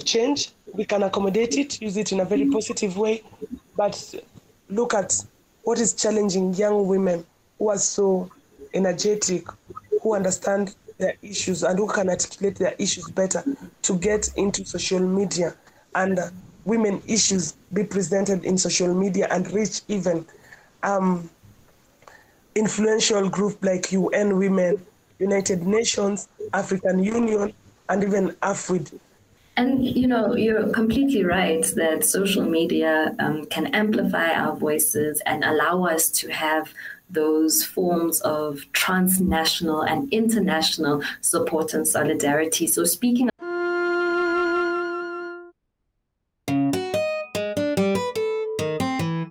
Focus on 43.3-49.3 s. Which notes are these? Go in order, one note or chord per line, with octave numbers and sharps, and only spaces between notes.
F4 F6
C#3
F#4
D#5
G#3
D4
G3
B4
A4
D#3
C4
E3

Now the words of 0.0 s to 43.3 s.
change. We can accommodate it, use it in a very positive way, but look at what is challenging young women who are so energetic, who understand their issues and who can articulate their issues better to get into social media and women issues be presented in social media and reach even um, influential group like UN Women, United Nations, African Union, and even AFWID. And you know, you're completely right that social media um, can amplify our voices and allow us to have those forms of transnational and international support and solidarity. So, speaking